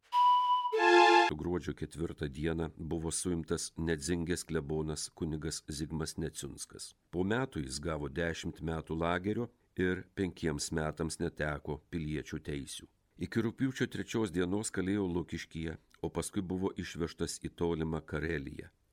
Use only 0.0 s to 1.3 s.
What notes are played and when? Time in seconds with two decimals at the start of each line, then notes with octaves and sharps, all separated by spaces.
0.13 B5
0.72 F4 A4 G#5 A5